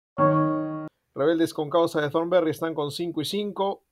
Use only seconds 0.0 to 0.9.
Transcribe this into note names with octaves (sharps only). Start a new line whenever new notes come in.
D#3 C#5